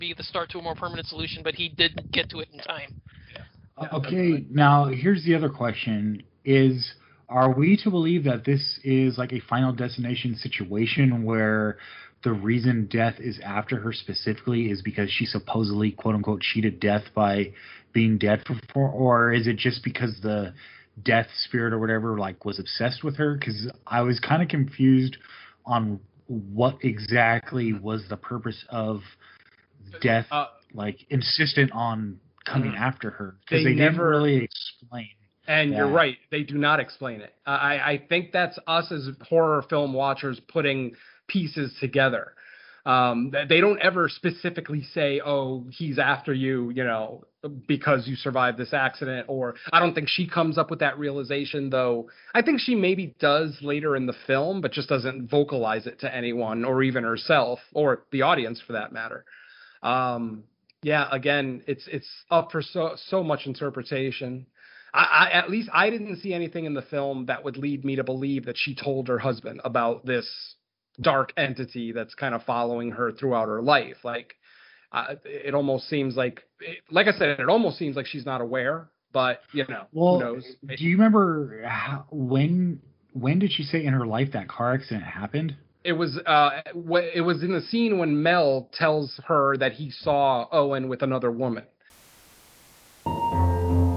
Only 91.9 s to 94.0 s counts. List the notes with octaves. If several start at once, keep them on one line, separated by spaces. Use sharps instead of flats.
A#5
F2
F2